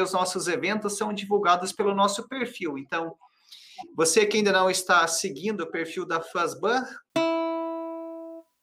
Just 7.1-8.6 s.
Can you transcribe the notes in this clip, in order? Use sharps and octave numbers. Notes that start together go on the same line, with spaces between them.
E4